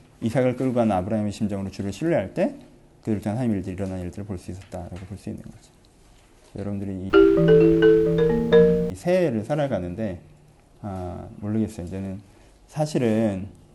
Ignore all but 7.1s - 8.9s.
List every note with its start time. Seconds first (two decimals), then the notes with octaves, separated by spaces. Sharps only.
7.13 E4 G4
7.37 E3
7.48 A4
7.60 E4
7.82 E4 A4
8.06 E3
8.18 A#4
8.29 A#3
8.52 F3 A#4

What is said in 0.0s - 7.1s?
이삭을 끌고 가는 아브라함의 심정으로 주를 신뢰할 때 그들 통한 하나님 일들이 일어난 일들을 볼수 있었다라고 볼수 있는 거죠. 여러분들이